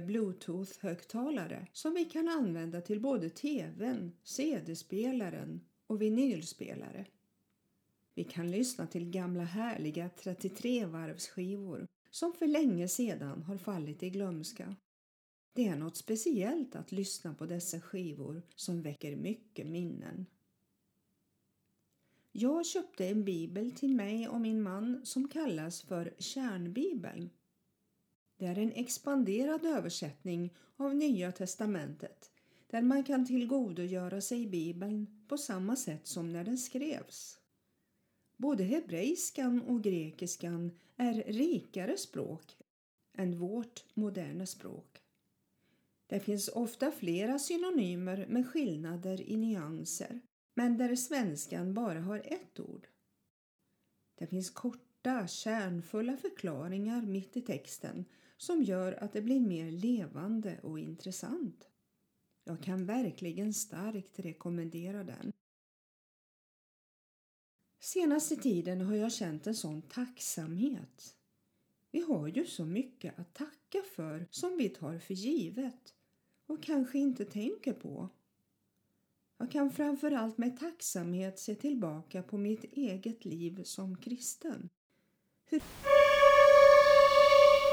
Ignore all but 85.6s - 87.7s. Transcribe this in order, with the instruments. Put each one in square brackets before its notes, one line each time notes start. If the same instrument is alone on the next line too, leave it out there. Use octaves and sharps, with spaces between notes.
[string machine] C#5 D5 C#6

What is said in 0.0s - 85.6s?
bluetooth-högtalare som vi kan använda till både tvn, cd-spelaren och vinylspelare. Vi kan lyssna till gamla härliga 33-varvsskivor som för länge sedan har fallit i glömska. Det är något speciellt att lyssna på dessa skivor som väcker mycket minnen. Jag köpte en bibel till mig och min man som kallas för Kärnbibeln. Det är en expanderad översättning av Nya testamentet där man kan tillgodogöra sig Bibeln på samma sätt som när den skrevs. Både hebreiskan och grekiskan är rikare språk än vårt moderna språk. Det finns ofta flera synonymer med skillnader i nyanser men där svenskan bara har ett ord. Det finns korta, kärnfulla förklaringar mitt i texten som gör att det blir mer levande och intressant. Jag kan verkligen starkt rekommendera den. Senaste tiden har jag känt en sån tacksamhet. Vi har ju så mycket att tacka för som vi tar för givet och kanske inte tänker på. Jag kan framför allt med tacksamhet se tillbaka på mitt eget liv som kristen. Hur